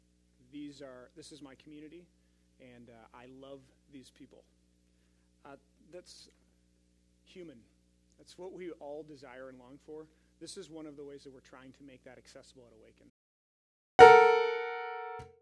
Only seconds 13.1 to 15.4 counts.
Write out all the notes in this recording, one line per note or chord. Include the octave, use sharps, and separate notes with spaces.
A4 A#4 F#5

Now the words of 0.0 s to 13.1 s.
These are. This is my community, and uh, I love these people. Uh, that's human. That's what we all desire and long for. This is one of the ways that we're trying to make that accessible at Awaken.